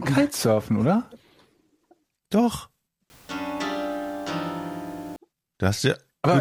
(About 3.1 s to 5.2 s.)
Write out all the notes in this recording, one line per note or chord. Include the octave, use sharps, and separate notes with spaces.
F#2 C#4 D4
G3 F4 G4 G#4 D5 E5
G2 E3 F3 D#4